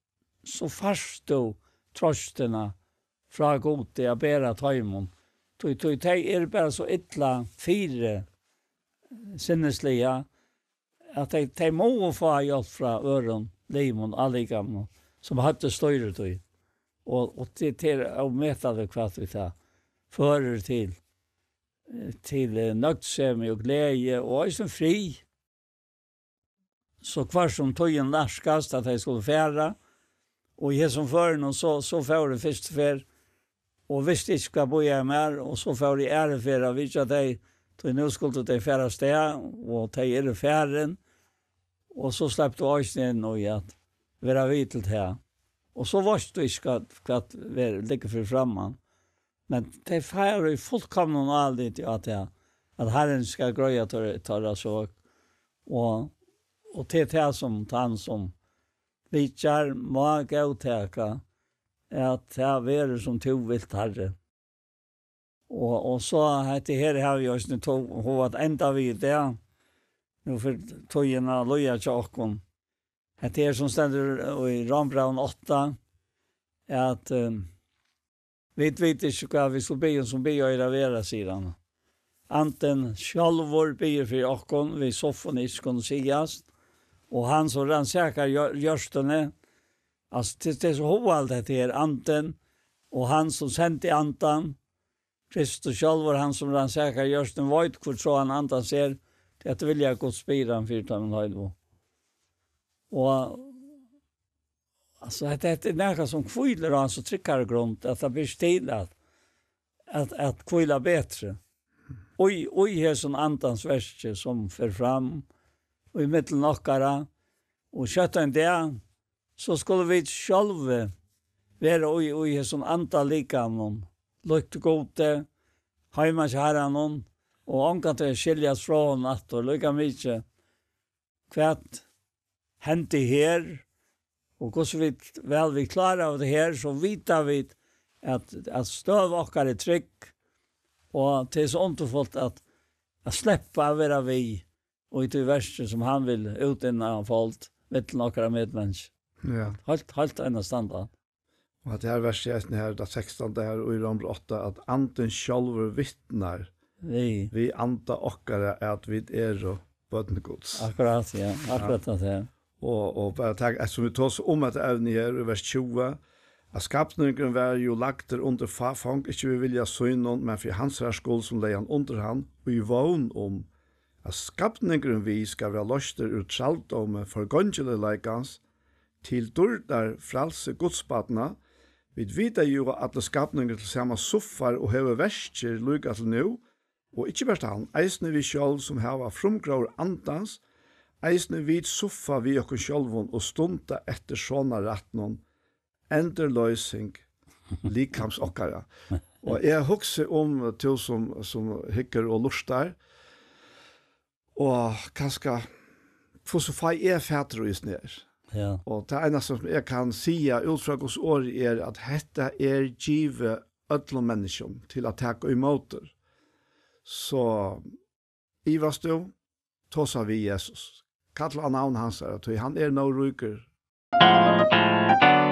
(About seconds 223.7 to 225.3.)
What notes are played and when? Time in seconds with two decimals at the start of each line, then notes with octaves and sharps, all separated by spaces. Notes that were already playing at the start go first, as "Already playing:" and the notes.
223.93 F5
224.01 A2 F3 G#3 F#5
224.14 F5
224.26 D#5
224.39 D#5
224.52 A2 F3 G#3
224.89 G5
225.02 D3 F#3 B3 D4 F#5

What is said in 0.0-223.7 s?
så farstå trösterna fra gode att bära tajmon. Tui, tui, tei er bare så ytla fire sinneslige at de, de må få hjelp fra øren, limon, alle gamle, som har hadde støyre tui. Og, og til, til å møte det hva vi tar, fører til, til nøgtsemi og glede, og også fri. Så kvar som tøyen lærskast at jeg skulle fære, og Och jag som før, och så, så får det før, og hvis jeg ikke skal bo hjemme mer og så får det ära för att visa dig till nå skulle det färra steg och ta er færen, og så släppte jag sen och jag at vid till det här. Och så var det ikke att vi ligger for fremme. Men det feirer jo fullkomne noen aldri til at, jeg, at Herren skal grøye til å ta det så Og, og til det som han som vi kjær må gauteka at det er vere som to vilt herre. Og, og så heter her har vi også to tog enda vi det. Nå for togina løyer til åkken. Det er som stender i Rambraun 8 at um, vi vet ikke hva vi skal be som be å vera, sier han. Anten sjalvor be for okkon vi soffen ikke kunne sigast Og han som rannsakar görstene, alltså det är så hovall det här, anten, och han som sände antan, Kristus själv var han som rannsakar görstene, vad kvar så han antan ser, det att vilja gå spira en fyrtamen höjdbo. Och alltså att det är näka som kvilar han så tryckar grund, att det blir stilat, att, att kvila bättre. Oj, oj, här som antans värste som för fram, i middelen okkara. Og kjøtt en dag, så skulle vi sjølve være ui ui som anta likanon, lukt gode, heima kjæranon, og anka til skiljas fra hon at og lykka mykje. Kvært hendi her, og hvordan vi vel vi klara av det her, så vet vi at, at støv okkar er trygg, og det er så underfullt at, at sleppa å vera vi, och i det verste som han vill ut innan folk, vet du några medmänniskor. Ja. Halt halt en standard. Och at det her verste är her, da 16 där och i Rom 8 att anten själv vittnar. Nej. Vi anta okkara att vi är og bøtnegods. Akkurat, ja. Akkurat ja. det. Och och bara tack som vi tar oss om att evne her, i vers 20 At skapningen var jo lagter under farfang, ikke vi vilja søgnen, men for hans her skål som leian under han, og i vogn om at skapningren vi skal være løster ut sjaldomme for gongeleikans til dårdar fralse godspadna, vi vita jo at alle skapninger til samme soffar og heve versker lukka til nu, og ikkje bare han, eisne vi sjálf som heva frumgraur andans, eisne vi soffa vi okkur sjálfon og stunda etter såna rattnon, ender løysing, likhams okkara. Og jeg hugse om til som, som hikker og lustar, og kanskje for så fei er fætter og isner. Ja. Og det eneste som jeg kan si ut fra hos år er at dette er give ødlom mennesker til at takke det. Så i var stå, tåsa vi Jesus. Kattel av navn hans er, at han er no ryker